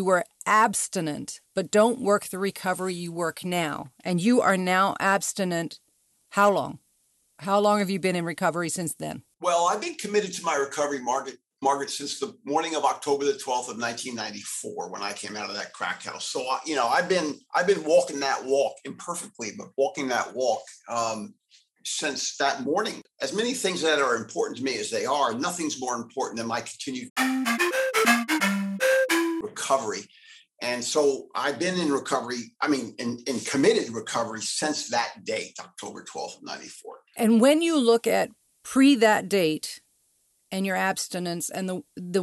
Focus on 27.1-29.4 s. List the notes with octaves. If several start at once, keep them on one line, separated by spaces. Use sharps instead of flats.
C4
A#3
F4
C5
A4
A#3
D#4
G3
C5
E4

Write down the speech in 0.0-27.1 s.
were abstinent, but don't work the recovery you work now. And you are now abstinent. How long? How long have you been in recovery since then? Well, I've been committed to my recovery, Margaret, Margaret, since the morning of October the 12th of 1994 when I came out of that crack house. So, you know, I've been I've been walking that walk imperfectly, but walking that walk um, since that morning. As many things that are important to me as they are, nothing's more important than my continued